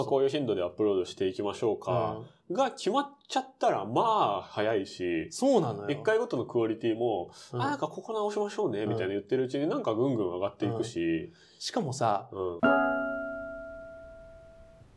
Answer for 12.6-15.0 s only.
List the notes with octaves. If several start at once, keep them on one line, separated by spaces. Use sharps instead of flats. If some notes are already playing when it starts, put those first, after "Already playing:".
B3 C#4 G#4 E5 F6